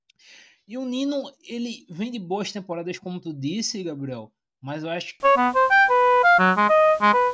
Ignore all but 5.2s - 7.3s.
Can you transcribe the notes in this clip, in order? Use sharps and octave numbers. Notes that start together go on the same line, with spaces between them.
C#5
B3
C5
G5
B4
F5
F#3
G#3
D#5
G#3
B4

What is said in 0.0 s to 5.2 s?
E o Nino, ele vem de boas temporadas, como tu disse, Gabriel, mas eu acho